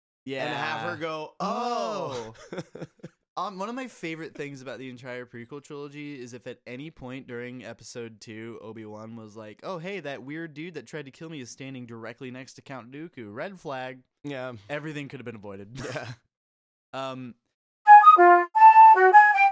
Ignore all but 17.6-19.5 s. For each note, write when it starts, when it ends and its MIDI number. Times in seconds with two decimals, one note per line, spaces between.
17.85 18.01 80
18.02 18.15 87
18.16 18.40 65
18.55 18.92 81
18.94 19.09 66
19.12 19.29 80
19.33 19.44 79